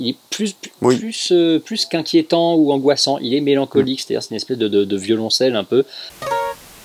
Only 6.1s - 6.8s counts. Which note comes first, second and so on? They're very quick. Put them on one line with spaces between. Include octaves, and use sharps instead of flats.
D#5 C#5 A#4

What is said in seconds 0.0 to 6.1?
Il est plus, plus, Oui. plus, euh, plus qu'inquiétant ou angoissant. Il est mélancolique, c'est-à-dire c'est une espèce de, de- de violoncelle un peu.